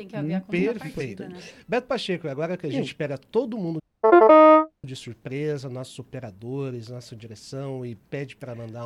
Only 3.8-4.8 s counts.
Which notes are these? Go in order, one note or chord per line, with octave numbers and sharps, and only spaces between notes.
A3
F4
A3
D#4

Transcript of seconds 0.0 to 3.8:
tem que haver a perfeito. contrapartida, né? Beto Pacheco, agora que a Eu. gente pega todo mundo